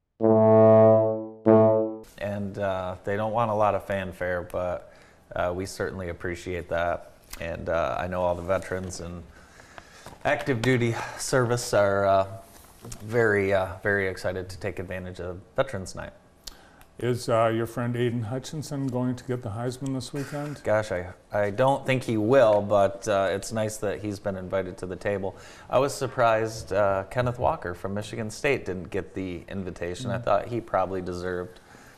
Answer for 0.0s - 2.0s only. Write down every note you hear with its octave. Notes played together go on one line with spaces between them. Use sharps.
A2
A2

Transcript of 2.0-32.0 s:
and uh, they don't want a lot of fanfare, but uh, we certainly appreciate that. And uh, I know all the veterans and active duty service are uh, very, uh, very excited to take advantage of Veterans Night. Is uh, your friend Aidan Hutchinson going to get the Heisman this weekend? Gosh, I, I don't think he will, but uh, it's nice that he's been invited to the table. I was surprised uh, Kenneth Walker from Michigan State didn't get the invitation. I thought he probably deserved